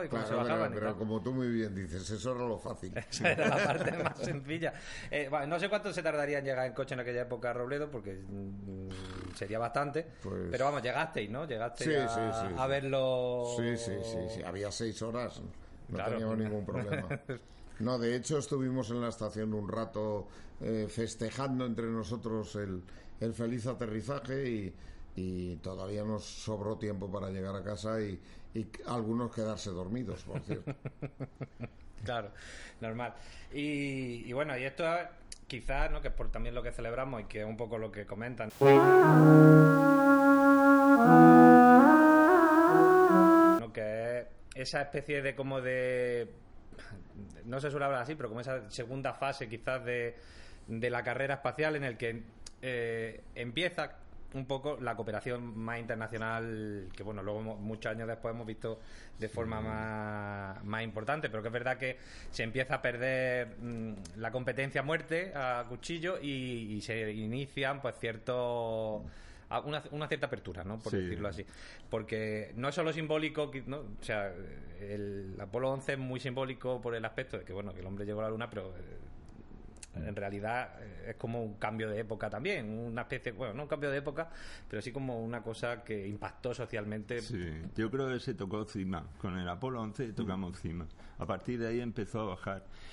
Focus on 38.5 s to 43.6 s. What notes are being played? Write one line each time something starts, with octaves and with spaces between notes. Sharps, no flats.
C#3
E4
F#4
D#3 D#4
B3
C#4
A#3
E3 B3
C#4
D#4
F#4
E4
D#4
E4
E3 F#4
F#3 E4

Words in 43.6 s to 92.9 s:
¿no? Que es esa especie de como de... No se suele hablar así, pero como esa segunda fase quizás de, de la carrera espacial en el que eh, empieza un poco la cooperación más internacional que bueno luego muchos años después hemos visto de forma más, más importante pero que es verdad que se empieza a perder mm, la competencia a muerte a cuchillo y, y se inician pues ciertos a una, una cierta apertura, ¿no? Por Sí. decirlo así. Porque no es solo simbólico, ¿no? O sea, el Apolo 11 es muy simbólico por el aspecto de que, bueno, que el hombre llegó a la Luna, pero eh, en realidad eh, es como un cambio de época también, una especie, bueno, no un cambio de época, pero sí como una cosa que impactó socialmente. Sí, yo creo que se tocó cima. Con el Apolo 11 tocamos cima. A partir de ahí empezó a bajar.